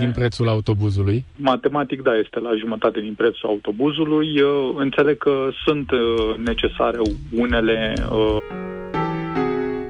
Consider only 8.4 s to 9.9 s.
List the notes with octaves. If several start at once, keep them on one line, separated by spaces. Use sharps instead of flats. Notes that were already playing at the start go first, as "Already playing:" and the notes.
Already playing: G#4 A#4
F#3
E3 G4 A4
C3 F#4 G#4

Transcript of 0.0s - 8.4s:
din prețul autobuzului? Matematic, da, este la jumătate din prețul autobuzului. Uh, înțeleg că sunt uh, necesare unele